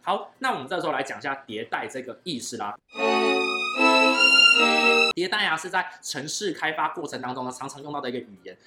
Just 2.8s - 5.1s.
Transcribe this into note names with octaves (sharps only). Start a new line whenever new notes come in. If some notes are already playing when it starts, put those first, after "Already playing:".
A3 C#4 F#4 D#6
C4 E4 A4 E6
F6
A#3 D#4 G4 E6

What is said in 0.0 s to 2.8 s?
好，那我们这时候来讲一下迭代这个意思啦。